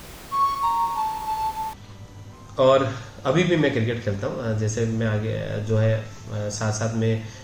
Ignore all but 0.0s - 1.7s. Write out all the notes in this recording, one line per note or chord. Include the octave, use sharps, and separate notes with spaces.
C#6
A#5
A5
A5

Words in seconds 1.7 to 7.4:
और अभी भी मैं क्रिकेट खेलता हूँ। जैसे मैं आगे, जो है साथ साथ में